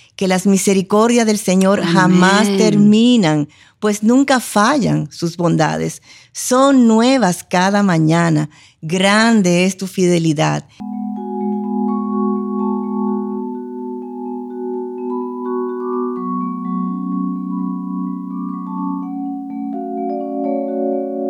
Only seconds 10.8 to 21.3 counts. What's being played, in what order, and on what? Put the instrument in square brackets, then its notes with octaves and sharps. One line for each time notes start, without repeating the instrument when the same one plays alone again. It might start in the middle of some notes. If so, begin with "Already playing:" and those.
Already playing: [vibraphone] G#3 B3 F#5
G#3
F#4 G#5
G#3
G#5
B3
G#3 C#6
F#4
G#3
B3 A5
G#3
F#4
B3
F#4
F#4
B3 G#5
B3
F#4
F#4 A5
B3
B5
B3
F#4 C#6
F#4
D6
B3
F#3 C#6
A3
F#3
C#4
F#3
A3
B5
F#3 C#6
C#4
F#3
A3 D6
F#3 C#6
A5
C#4
A5
A3 F#5
C#4
A3
F#4 F5
A3
D5
C#4
A3 C#5
F#4
A3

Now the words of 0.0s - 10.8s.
que las misericordias del Señor jamás terminan, pues nunca fallan sus bondades. Son nuevas cada mañana. Grande es tu fidelidad.